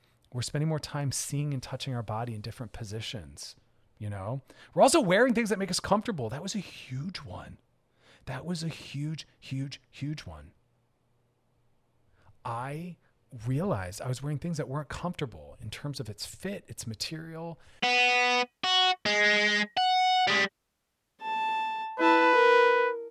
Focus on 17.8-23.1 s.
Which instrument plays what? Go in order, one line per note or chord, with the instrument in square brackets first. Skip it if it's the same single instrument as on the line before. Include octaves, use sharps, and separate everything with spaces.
[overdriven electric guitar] B3
F#4
G#3
F#5
G3 G#3
[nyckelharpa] A5
[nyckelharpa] E4 A5 [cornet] B4
[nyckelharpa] A#4